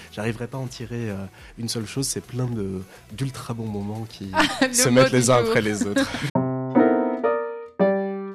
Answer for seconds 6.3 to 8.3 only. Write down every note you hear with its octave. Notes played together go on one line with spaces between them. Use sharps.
C3
B3 C4 D#4 E4 A4 A#4
A#4 D5 D#6
G3 D5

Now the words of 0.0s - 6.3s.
n'arriverai pas à en tirer euh, une seule chose. C'est plein d'ultra bons moments qui se mettent les uns après les autres.